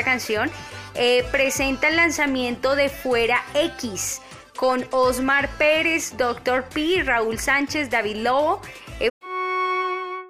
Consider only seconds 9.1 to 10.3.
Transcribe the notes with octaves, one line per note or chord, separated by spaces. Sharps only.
F#4 C#6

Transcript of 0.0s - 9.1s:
canción. Eh, presenta el lanzamiento de Fuera X con Osmar Pérez, Dr. P, Raúl Sánchez, David Lobo. Eh,